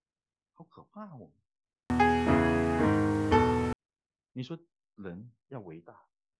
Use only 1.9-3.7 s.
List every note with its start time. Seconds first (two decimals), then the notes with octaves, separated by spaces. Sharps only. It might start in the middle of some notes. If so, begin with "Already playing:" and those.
Already playing: E2 B2
2.00 G#4
2.26 E2 C#3 E3
2.79 G#2 D#3
3.31 E2 B2 A4